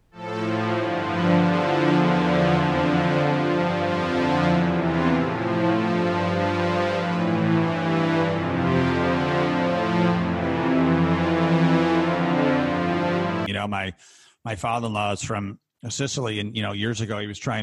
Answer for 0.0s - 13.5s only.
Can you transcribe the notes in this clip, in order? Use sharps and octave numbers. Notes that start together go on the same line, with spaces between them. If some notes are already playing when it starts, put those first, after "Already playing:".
A2 F3 A4
G2 D3 F3
B4
E2 D3 F3
A4
E2 D3 F3 E4
F2 D3 F3 C4
G2 F3 D4
C4
F2 D3 F3
E4
E2 C3 E3 E4
F4
A2 F3
G2 F3 A4
G2 F3 B4
A4
A2 E3 B4
G2 E3 C5
B4
F2 C3 F3 A4
G4
F2 D3 F3
A2 F3
A4
F2 C3 E3
B4
F2 E3 G4
F4
F2 E3
F2 D3 F3 F4
G2 F3 F4
E4
A2 E4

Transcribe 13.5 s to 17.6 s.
You know, my my father in law is from Sicily, and you know, years ago he was trying